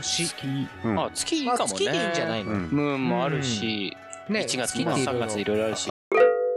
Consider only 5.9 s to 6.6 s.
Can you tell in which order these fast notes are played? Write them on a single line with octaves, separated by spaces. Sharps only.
G4 A4 F5 B4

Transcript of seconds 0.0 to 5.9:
星。月。うん。あ、月いいかもね。あ月でいいんじゃないの、うん。ムーンもあるし、ね、1月月も3っていろいろ月いろいろあるし。